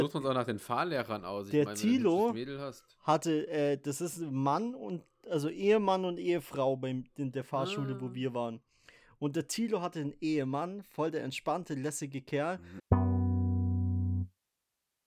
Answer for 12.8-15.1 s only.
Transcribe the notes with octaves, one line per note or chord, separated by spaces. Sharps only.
F#2 B3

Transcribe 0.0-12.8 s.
der es auch nach den Fahrlehrern aus. Ich der meine, hast. hatte, äh, das ist Mann und, also Ehemann und Ehefrau beim, in der Fahrschule, Ah. wo wir waren. Und der Thilo hatte einen Ehemann, voll der entspannte, lässige Kerl.